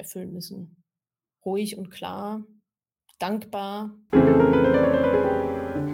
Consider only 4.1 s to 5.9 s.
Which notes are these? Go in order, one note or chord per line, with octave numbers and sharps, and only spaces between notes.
F2 C#3 E3 A3 C4 G#4
A4
A#4
B4
C5
D5
C#5
C5
B4
G#4
G4
D3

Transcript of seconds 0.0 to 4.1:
erfüllen müssen ruhig und klar, dankbar,